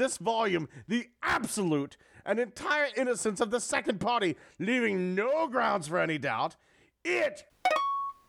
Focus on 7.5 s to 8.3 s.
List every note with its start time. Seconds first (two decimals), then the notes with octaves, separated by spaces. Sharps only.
7.65 F#5
7.71 D#5
7.76 C#6